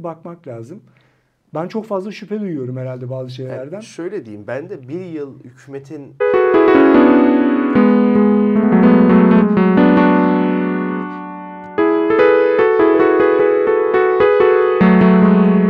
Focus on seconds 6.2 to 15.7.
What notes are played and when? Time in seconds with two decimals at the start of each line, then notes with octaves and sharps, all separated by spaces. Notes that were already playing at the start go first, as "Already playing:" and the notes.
Already playing: G#4 B4
6.34 F#4 A4
6.54 E4 G#4
6.68 F#4
6.74 C#4 E4
6.94 B3 D4
7.75 G#3 B3
8.15 G#3
8.56 A3
8.63 B3
8.72 F#3 A3
8.83 G#3 B3
9.09 F#3 A3
9.31 A3
9.37 G#3
9.57 F#3
9.77 B3 D4
9.97 D4 F#4
11.78 E4 G#4
12.10 A4
12.19 G#4 B4
12.59 F#4 A4
12.79 E4 G#4
12.94 B4
12.99 F#4 A4
13.20 G#4 B4
13.39 G#4 B4
13.67 F#4 A4
13.94 F#4 A4
14.20 G#4 B4
14.40 F#4 A4
14.81 F#3 A3
15.01 F#3 A3
15.22 G#3